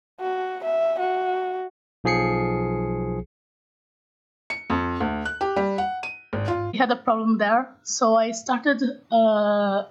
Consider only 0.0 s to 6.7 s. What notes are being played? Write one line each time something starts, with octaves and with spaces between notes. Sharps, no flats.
F#4
E5
F#4
B1 F3 G#4 C7 C#7
C#7
F2
D2
F#6
G4
G3
F#5
D#7
G#1
F4